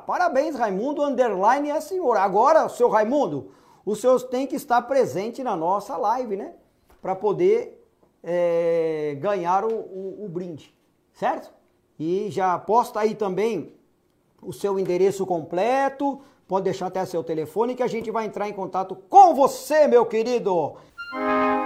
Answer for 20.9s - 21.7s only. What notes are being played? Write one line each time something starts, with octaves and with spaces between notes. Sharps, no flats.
F6
C4 D#4 G#4 C6
G#5
G#5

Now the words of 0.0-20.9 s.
Parabéns, Raimundo Underline S. Moura. Agora, seu Raimundo, o senhor tem que estar presente na nossa live, né? Para poder é, ganhar o, o, o brinde, certo? E já posta aí também o seu endereço completo, pode deixar até seu telefone que a gente vai entrar em contato com você, meu querido.